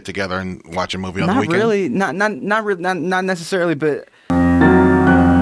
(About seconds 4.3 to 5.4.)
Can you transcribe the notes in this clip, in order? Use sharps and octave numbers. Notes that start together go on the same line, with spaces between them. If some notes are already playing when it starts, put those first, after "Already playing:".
Already playing: F2 A#6
D#3 F#3 A#3 A6
F2 F#6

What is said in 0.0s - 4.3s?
together and watch a movie on the not weekend. really. Not not not re- not not necessarily. But